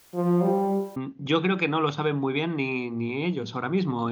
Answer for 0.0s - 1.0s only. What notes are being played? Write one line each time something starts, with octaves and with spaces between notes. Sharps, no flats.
F3
G3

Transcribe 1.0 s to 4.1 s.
yo creo que no lo saben muy bien ni, ni ellos ahora mismo.